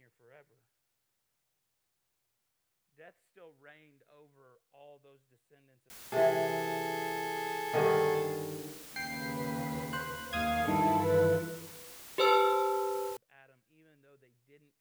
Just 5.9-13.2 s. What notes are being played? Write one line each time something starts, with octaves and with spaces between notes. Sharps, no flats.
C3 E3 G#4 A4
G2 D3 D#3
D#2 C#3 B4 G5 C7
C5 F#6
D#2 F5 D#6 G#6
G2 D#3 E3 E4 F4 A4 A5
B4
G4 B4 C5 A5 E6